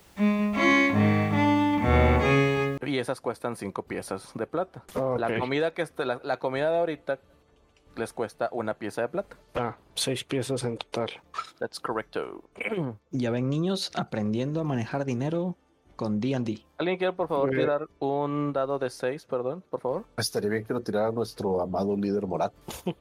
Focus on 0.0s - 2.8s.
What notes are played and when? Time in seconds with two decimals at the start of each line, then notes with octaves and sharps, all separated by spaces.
0.17 G#3
0.55 C#4 F4
0.93 G#2 D#3
1.34 D4
1.81 D#2 B2
2.22 C#3 G#4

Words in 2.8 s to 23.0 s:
y esas cuestan cinco piezas de plata. La comida que este- la, la comida de ahorita les cuesta una pieza de plata. Ah, seis piezas en total. That's correcto. Ya ven niños aprendiendo a manejar dinero con D&D. ¿Alguien quiere por favor bien. tirar un dado de seis, perdón, por favor? Estaría bien que lo tirara nuestro amado líder Morat.